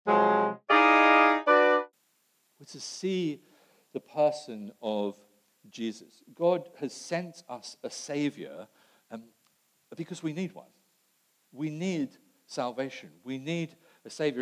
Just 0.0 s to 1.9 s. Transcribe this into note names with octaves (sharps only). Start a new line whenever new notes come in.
C3 F3 F#3 G#3
D#4 E4 G#4 D5 D#5 F5
D4 F#4 B4 D5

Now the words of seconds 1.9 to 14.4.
We're to see the person of Jesus. God has sent us a Savior um, because we need one. We need salvation. We need a Savior.